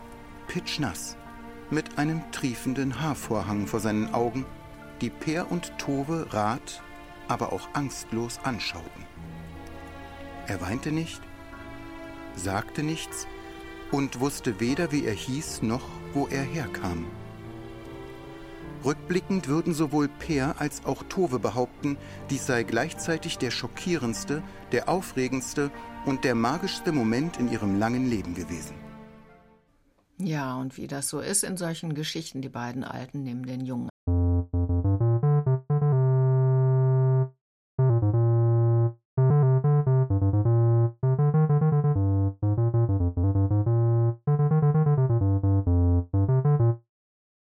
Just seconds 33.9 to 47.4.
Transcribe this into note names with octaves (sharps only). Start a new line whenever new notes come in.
F2
F2
F2
G2
A#2
D3
C3
D3
D3
C3
C3
A#2
G#2
A#2
C3
D3
C3
D3
C3
G2
G2
G#2
A#2
C3
D3
D#3
D3
D#3
D3
D3
G2
G#2
A#2
A#2
G2
F2
F2
G2
G2
G#2
A#2
D3
D3
D#3
D3
D#3
D3
C3
A#2
G2
G2
F2
G2
C3
D3
A#2